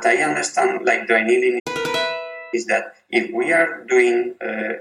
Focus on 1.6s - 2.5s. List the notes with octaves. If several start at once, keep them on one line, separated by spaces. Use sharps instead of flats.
B4
A#4
B4
E5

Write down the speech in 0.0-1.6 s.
I understand, like dry needling,